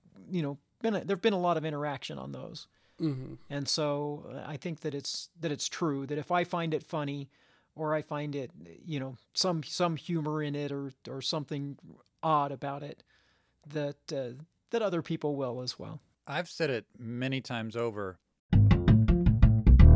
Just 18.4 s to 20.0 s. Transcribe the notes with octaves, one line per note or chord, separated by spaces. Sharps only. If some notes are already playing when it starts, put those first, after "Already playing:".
G#1
F2
A2
F3
A2
A2
B1
D#1